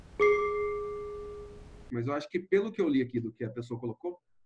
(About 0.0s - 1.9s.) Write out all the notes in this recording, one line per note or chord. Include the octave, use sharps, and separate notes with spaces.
G#4 D6 C7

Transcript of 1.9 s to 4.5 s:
Mas eu acho que, pelo que eu li aqui do que a pessoa colocou,